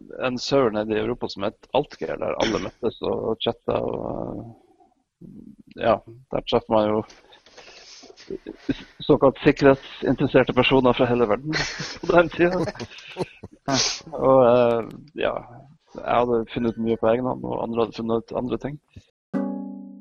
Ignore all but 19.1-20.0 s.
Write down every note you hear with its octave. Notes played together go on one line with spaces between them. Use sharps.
G3 B3 C#4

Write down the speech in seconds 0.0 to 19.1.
en server nede i Europa som het Altgeir, der alle møttes og chatta. Og, ja, der treffer man jo såkalt sikkerhetsinteresserte personer fra hele verden på den tida. Og eh, ja, jeg hadde funnet ut mye på egen hånd, og andre hadde funnet ut andre ting.